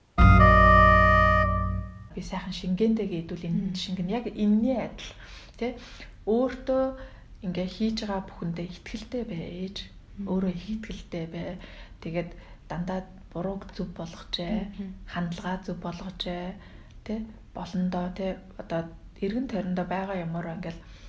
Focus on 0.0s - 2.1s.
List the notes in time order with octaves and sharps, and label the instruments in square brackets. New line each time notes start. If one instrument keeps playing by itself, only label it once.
[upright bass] A#1 F#2 [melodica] F5 D#6
[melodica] D5 D#5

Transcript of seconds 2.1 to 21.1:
би сайхан шингээндээ гэдүүл энэ шингэн. Яг энэний адил тий? Өөртөө ингээ хийж байгаа бүхэндээ ихтгэлтэй байж өөрөө их ихтгэлтэй бай. Тэгээд дандаа бурууг зөв болгожээ хандлага зөв болгожээ тий? Болондоо тий? Одоо эргэн тойрондоо байгаа юмараа ингээл